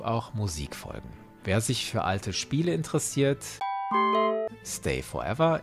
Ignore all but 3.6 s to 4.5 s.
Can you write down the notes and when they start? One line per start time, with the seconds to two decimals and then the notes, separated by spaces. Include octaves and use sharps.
3.61 G5 B5
3.91 A3 G4 C6
4.13 A4 E5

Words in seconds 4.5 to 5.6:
Stay Forever,